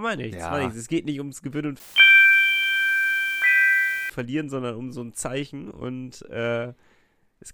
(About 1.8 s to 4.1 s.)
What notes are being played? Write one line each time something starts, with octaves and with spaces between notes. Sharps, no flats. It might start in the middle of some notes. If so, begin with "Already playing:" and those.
G6 D7 G7
G6 B6 D#7